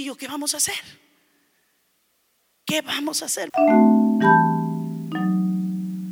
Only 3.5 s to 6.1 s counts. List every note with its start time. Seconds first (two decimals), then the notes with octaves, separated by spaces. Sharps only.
3.54 D4 E5 F#5
3.68 A3 C4 F#4
4.21 E3 G3 G4 A5 B5 G6
5.12 F#3 D#4